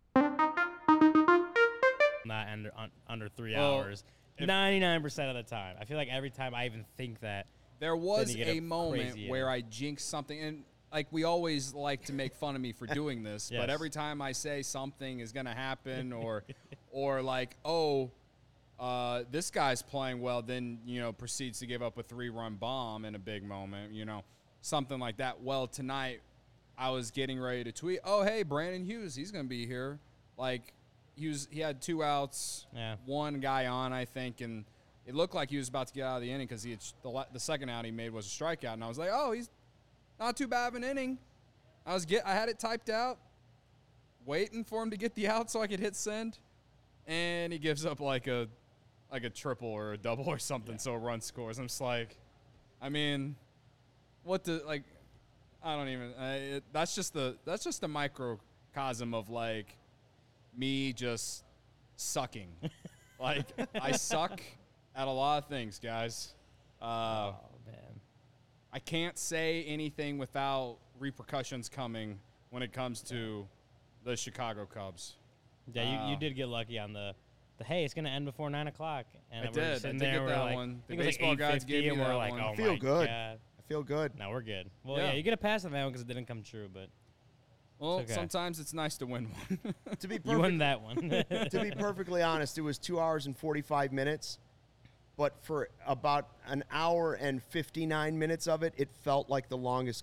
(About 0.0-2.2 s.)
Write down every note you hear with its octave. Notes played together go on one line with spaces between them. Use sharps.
C4
D4
D#4
F4
D#4
D#4
D#4
F4
A#4
C5
D5